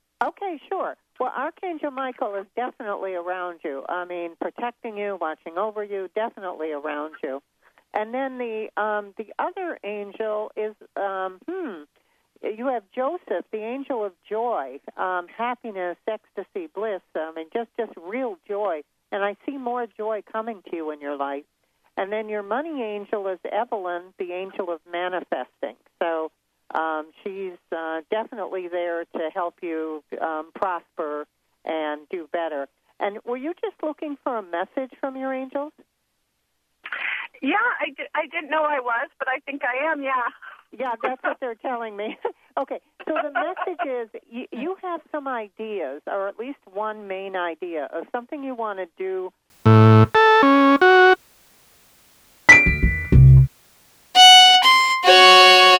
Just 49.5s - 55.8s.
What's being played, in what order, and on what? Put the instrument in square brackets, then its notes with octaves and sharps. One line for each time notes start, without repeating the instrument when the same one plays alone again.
[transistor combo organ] A2
A4
C#4
F#4
[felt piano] B6 D7
[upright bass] D2
E2 D#3
C2 C3
[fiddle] F#5
C6
F#4 C#5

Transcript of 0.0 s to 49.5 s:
Okay, sure. Well, Archangel Michael is definitely around you. I mean, protecting you, watching over you, definitely around you. And then the um, the other angel is um, hmm. You have Joseph, the angel of joy, um, happiness, ecstasy, bliss. I mean, just just real joy. And I see more joy coming to you in your life. And then your money angel is Evelyn, the angel of manifesting. So um, she's uh, definitely there to help you um, prosper and do better. And were you just looking for a message from your angels? Yeah, I, di- I didn't know I was, but I think I am. Yeah. Yeah, that's what they're telling me. okay, so the message is you, you have some ideas, or at least one main idea of something you want to do